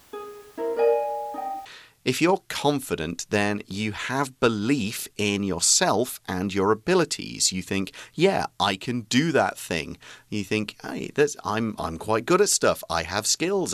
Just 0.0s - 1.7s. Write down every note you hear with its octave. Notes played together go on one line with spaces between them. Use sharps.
G#4
E4 A#4 C5
A#4 D5 D#5 G#5
D#4 D#5 G5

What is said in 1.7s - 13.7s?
If you're confident, then you have belief in yourself and your abilities. You think, yeah, I can do that thing. You think, hey, I'm, I'm quite good at stuff. I have skills.